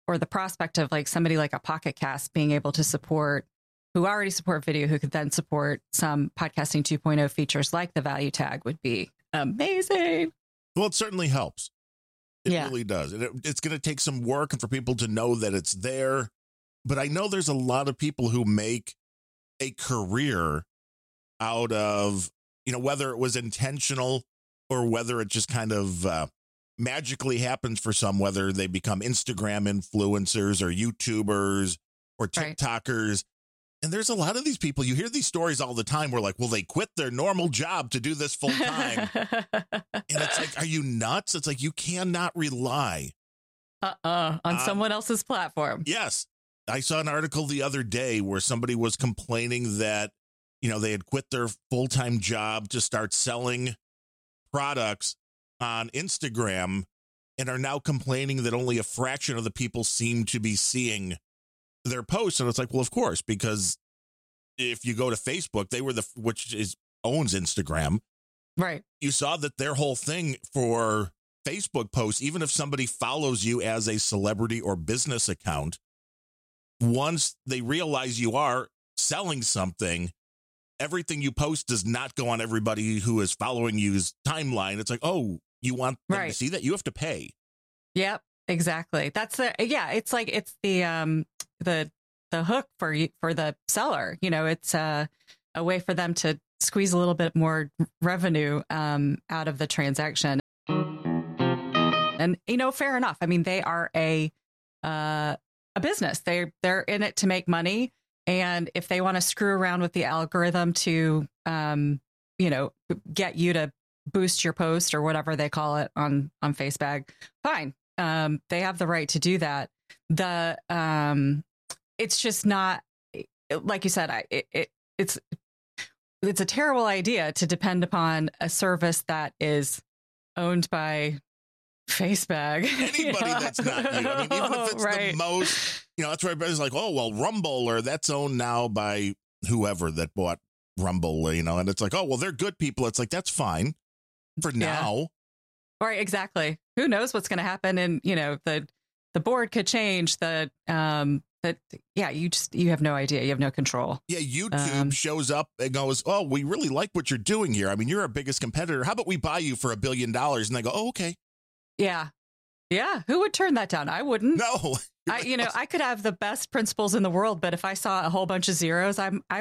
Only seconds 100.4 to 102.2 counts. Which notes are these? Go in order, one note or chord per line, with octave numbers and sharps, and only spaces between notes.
D#3 F#3
E2
C3 F3
E2 D#5
D#5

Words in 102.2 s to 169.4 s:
And you know, fair enough. I mean, they are a uh a business. They they're in it to make money, and if they want to screw around with the algorithm to um you know get you to boost your post or whatever they call it on on Facebook, fine. Um, they have the right to do that. The um, it's just not like you said. I it, it it's it's a terrible idea to depend upon a service that is owned by Facebook. Anybody that's not you. I mean, even if it's right. the most, you know, that's where everybody's like, oh, well, Rumble or that's owned now by whoever that bought Rumble, you know, and it's like, oh, well, they're good people. It's like, that's fine for Yeah. now. Right, exactly. Who knows what's going to happen? And you know, the the board could change. The um, that yeah, you just you have no idea. You have no control. Yeah, YouTube Um, shows up and goes, "Oh, we really like what you're doing here. I mean, you're our biggest competitor. How about we buy you for a billion dollars?" And they go, "Oh, okay." Yeah, yeah. Who would turn that down? I wouldn't. No, I, you know, I could have the best principles in the world, but if I saw a whole bunch of zeros, I'm, I